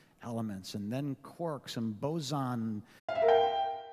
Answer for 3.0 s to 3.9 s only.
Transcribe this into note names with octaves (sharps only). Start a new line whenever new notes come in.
F5
E5
A#4
G5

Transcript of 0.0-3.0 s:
elements, and then quarks and boson,